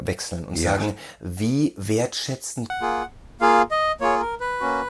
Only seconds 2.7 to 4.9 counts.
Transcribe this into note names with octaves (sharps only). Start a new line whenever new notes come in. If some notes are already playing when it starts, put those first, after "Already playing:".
Already playing: F#5
A#3 F4 G#4
A#3 F4 G#4 F5
D#5
A#3 F4 G#4 C#5
A#4
B4
A#3 C#4 F#4